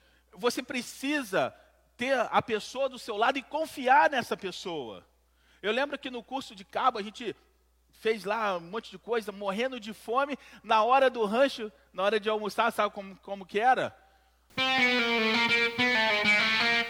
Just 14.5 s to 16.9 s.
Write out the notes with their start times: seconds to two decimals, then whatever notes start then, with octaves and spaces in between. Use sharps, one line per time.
14.58 C4
14.78 B3
14.99 A#3
15.18 A3
15.34 A#3
15.49 A#3
15.79 B3
15.95 A3
16.10 G#3
16.25 G#3
16.39 A3
16.60 A#3